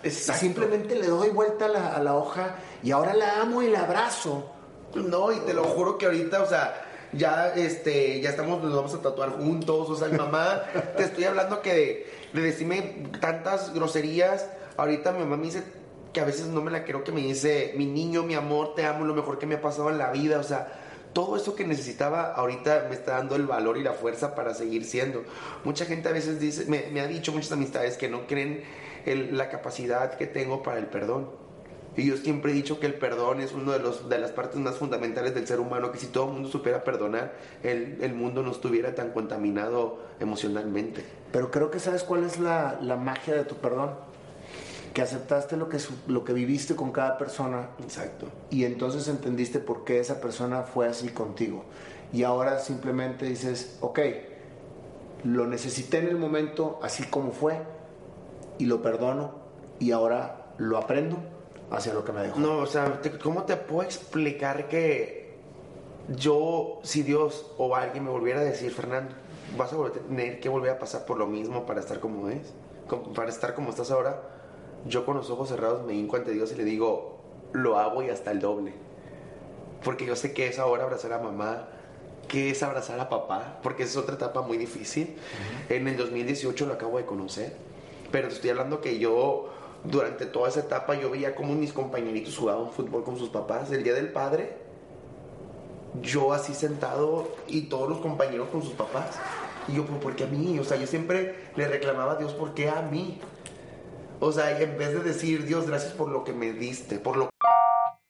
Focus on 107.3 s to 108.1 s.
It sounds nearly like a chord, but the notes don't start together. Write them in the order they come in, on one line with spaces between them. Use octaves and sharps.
D6 F5 A#5 F#5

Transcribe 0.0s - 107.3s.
Simplemente le doy vuelta a la, a la hoja y ahora la amo y la abrazo. No, y te lo juro que ahorita, o sea, ya, este, ya estamos, nos vamos a tatuar juntos, o sea, mi mamá, te estoy hablando que de, de decirme tantas groserías, ahorita mi mamá me dice que a veces no me la creo que me dice, mi niño, mi amor, te amo, lo mejor que me ha pasado en la vida, o sea, todo eso que necesitaba ahorita me está dando el valor y la fuerza para seguir siendo. Mucha gente a veces dice, me, me ha dicho muchas amistades que no creen el- la capacidad que tengo para el perdón. Y yo siempre he dicho que el perdón es una de, de las partes más fundamentales del ser humano, que si todo el mundo supiera perdonar, el, el mundo no estuviera tan contaminado emocionalmente. Pero creo que sabes cuál es la, la magia de tu perdón. Que aceptaste lo que, lo que viviste con cada persona Exacto. y entonces entendiste por qué esa persona fue así contigo. Y ahora simplemente dices, ok, lo necesité en el momento así como fue y lo perdono y ahora lo aprendo hacia lo que me dejó. No, o sea, ¿cómo te puedo explicar que yo, si Dios o alguien me volviera a decir, Fernando, vas a tener que volver a pasar por lo mismo para estar como es, para estar como estás ahora, yo con los ojos cerrados me hinco ante Dios y le digo, lo hago y hasta el doble. Porque yo sé que es ahora abrazar a mamá, que es abrazar a papá, porque es otra etapa muy difícil. En el 2018 lo acabo de conocer, pero te estoy hablando que yo durante toda esa etapa yo veía como mis compañeritos jugaban fútbol con sus papás. El día del padre, yo así sentado y todos los compañeros con sus papás. Y yo, "¿Pero ¿por qué a mí? O sea, yo siempre le reclamaba a Dios, ¿por qué a mí? O sea, en vez de decir, Dios, gracias por lo que me diste, por lo